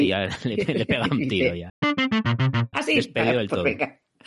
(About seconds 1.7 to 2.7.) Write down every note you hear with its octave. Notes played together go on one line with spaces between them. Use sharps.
D4
C4
A3
A#2
C3
A#2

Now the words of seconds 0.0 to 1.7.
y ya le, le pega un tiro ya.